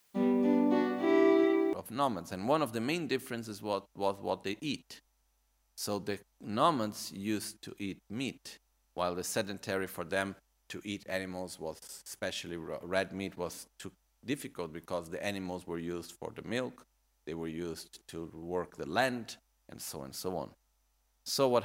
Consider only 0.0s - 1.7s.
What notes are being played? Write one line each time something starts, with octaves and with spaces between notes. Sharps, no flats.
G3 B3
B3 D4
D4 F#4
E4 G4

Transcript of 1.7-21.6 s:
of nomads. And one of the main differences was, was what they eat. So the nomads used to eat meat, while the sedentary for them to eat animals was, especially red meat, was too difficult because the animals were used for the milk, they were used to work the land, and so on and so on. So what